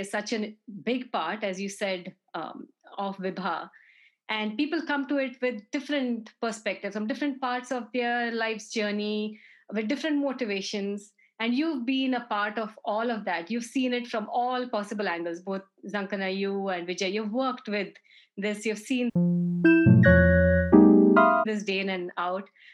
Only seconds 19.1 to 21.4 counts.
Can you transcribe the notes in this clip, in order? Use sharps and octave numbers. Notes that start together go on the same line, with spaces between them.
F3
E4 G6 E7
G#2 B2 F3 F#3 A3
E2 F3 C#5 F#6 G#6 A#6
G3 A3 B3 D#4 G4 G#4
E5 F5 B5 C6 D#6 F6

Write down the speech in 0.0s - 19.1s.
is such a big part, as you said, um, of Vibha. And people come to it with different perspectives from different parts of their life's journey, with different motivations. And you've been a part of all of that. You've seen it from all possible angles, both Zankana, you and Vijay. You've worked with this, you've seen